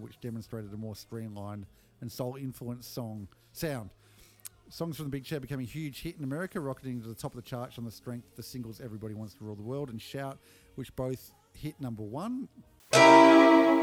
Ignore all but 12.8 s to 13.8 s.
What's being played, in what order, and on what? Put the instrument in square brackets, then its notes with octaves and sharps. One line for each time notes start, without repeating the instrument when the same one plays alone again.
[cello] C#4 E4 [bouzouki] G4 A#4 E5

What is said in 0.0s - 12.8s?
which demonstrated a more streamlined and soul influenced song sound. Songs from the Big Chair became a huge hit in America, rocketing to the top of the charts on the strength of the singles Everybody Wants to Rule the World and Shout, which both hit number one,